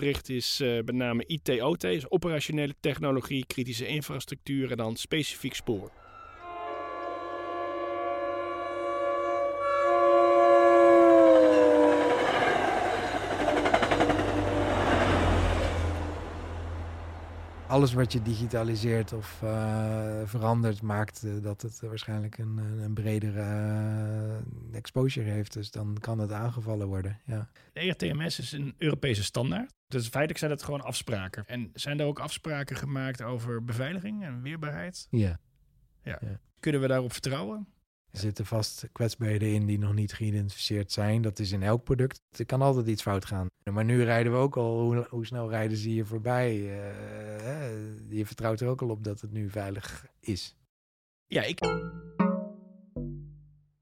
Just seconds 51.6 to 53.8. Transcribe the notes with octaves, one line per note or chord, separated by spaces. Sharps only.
A#1 E3 A4 F6
F#3 G#3
G1